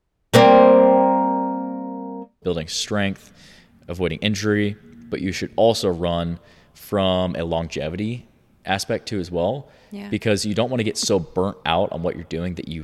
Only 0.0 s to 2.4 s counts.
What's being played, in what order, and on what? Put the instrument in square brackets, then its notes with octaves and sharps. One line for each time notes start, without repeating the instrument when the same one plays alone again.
[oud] G3 A#3 C4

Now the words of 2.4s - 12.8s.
building strength, avoiding injury, but you should also run from a longevity aspect too as well Yeah. because you don't want to get so burnt out on what you're doing that you